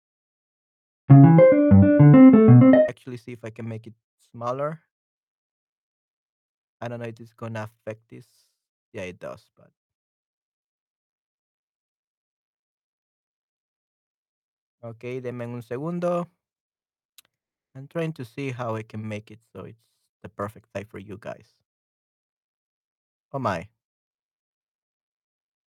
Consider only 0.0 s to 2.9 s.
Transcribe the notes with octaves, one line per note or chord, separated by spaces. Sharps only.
C#3
E3
C5
D4
G2
D4
D3
C4
A3
B2
C4
D#5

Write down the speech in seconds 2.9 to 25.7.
actually see if I can make it smaller. I don't know if it's gonna affect this. Yeah, it does, but okay, denme un segundo. I'm trying to see how I can make it so it's the perfect size for you guys. Oh my.